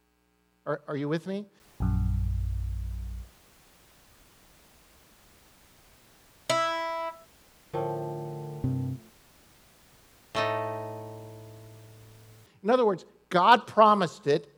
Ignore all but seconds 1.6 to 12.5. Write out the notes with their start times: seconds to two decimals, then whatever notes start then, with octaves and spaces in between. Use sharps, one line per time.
1.80 A#1 F#2
6.50 E4
7.73 A2 D3 F3 A#4 G5 A5
8.64 G2 C3
10.35 A2 A3 D#4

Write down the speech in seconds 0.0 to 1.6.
Are, are you with me?